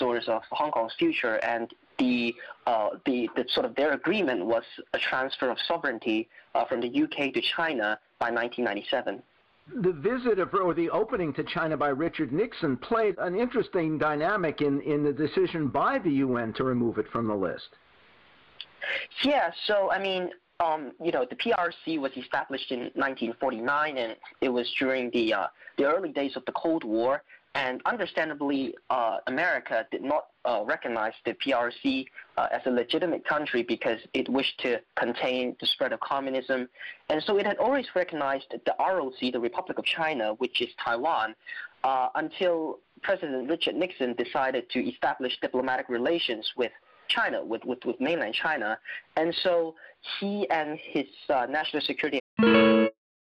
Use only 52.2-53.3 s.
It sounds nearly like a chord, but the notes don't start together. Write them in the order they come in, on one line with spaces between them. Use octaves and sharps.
A3 A#4 E4 A4 C#5